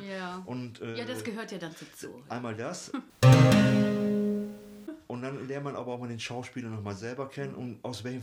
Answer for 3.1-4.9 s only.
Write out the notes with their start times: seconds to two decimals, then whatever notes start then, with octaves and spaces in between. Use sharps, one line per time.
3.23 C3
3.32 D#3
3.52 G#3